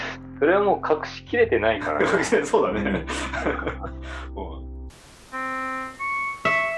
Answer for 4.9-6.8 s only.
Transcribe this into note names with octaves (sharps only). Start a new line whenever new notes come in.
C4
C#6
E5 C#6